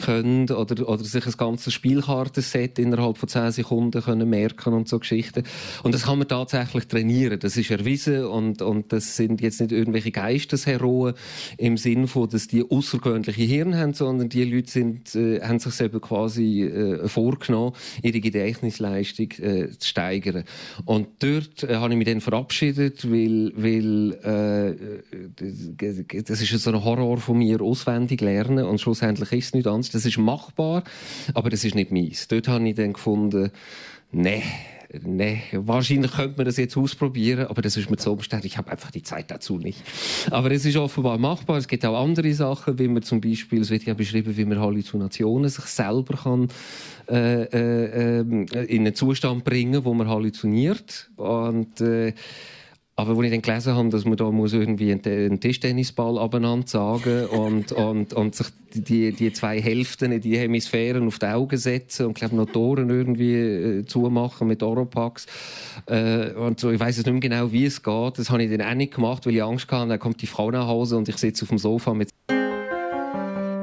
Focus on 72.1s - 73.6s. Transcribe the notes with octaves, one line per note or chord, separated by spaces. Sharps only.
G#3 C4
C5
F4
C#4
G3
G3